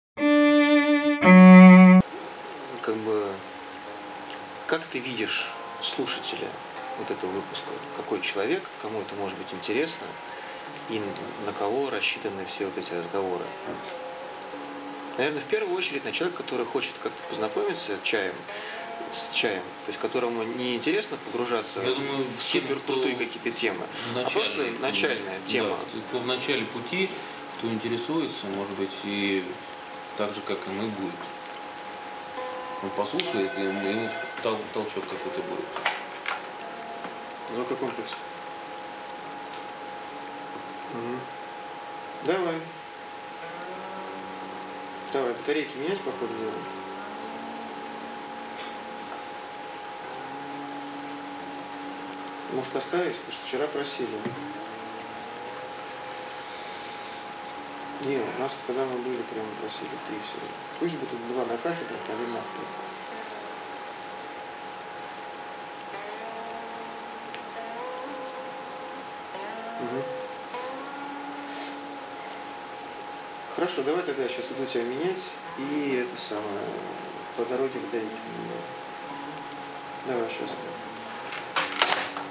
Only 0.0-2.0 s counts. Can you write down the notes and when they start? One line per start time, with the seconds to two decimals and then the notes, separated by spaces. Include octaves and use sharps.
0.20 D4
1.22 F#3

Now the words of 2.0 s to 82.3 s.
как бы, как ты видишь слушателя вот этого выпуска? Какой человек, кому это может быть интересно, и на кого рассчитаны все вот эти разговоры? Наверное, в первую очередь на человека, который хочет как-то познакомиться с чаем, с чаем, то есть которому не интересно погружаться Я думаю, в супер крутые какие-то темы, а Начальный- просто начальная да, тема. кто в начале пути, кто интересуется, может быть, и так же, как и мы, будет. Он послушает, и ему, ему тол- толчок какой-то будет. Ну, в каком пути? Мгм. Давай. Давай, батарейки менять по ходу дела? Может оставить? Потому что вчера просили. Не, у нас, когда мы были, прямо просили три всего. Пусть будут два на кафедре, один на второй. Хорошо, давай тогда я сейчас иду тебя менять и это самое по дороге в Дэйки Давай сейчас.